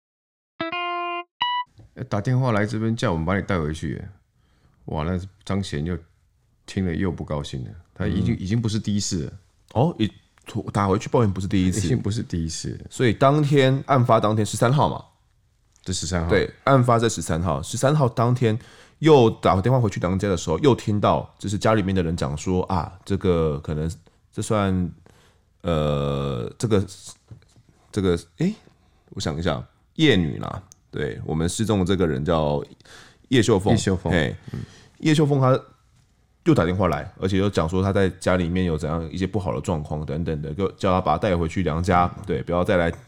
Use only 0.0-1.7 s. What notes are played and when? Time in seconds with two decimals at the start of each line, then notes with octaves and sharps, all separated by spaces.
0.61 E4
0.72 F4
1.42 B5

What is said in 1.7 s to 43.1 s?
打电话来这边叫我们把你带回去。”哇，那张贤又听了又不高兴了。他已经、嗯、已经不是第一次了。哦，一打回去抱怨不是第一次，不是第一次。所以当天案发当天十三号嘛，这十三号。对，案发在十三号，十三号当天。又打个电话回去娘家的时候，又听到就是家里面的人讲说啊，这个可能这算呃，这个这个哎，我想一下，叶女啦，对我们失踪的这个人叫叶秀凤，叶秀凤，哎，叶秀凤她又打电话来，而且又讲说他在家里面有怎样一些不好的状况等等的，就叫他把他带回去娘家，对，不要再来